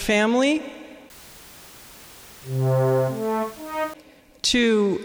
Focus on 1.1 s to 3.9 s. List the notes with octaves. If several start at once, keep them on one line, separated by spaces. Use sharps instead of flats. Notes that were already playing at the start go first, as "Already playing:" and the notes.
C3
A3
D#4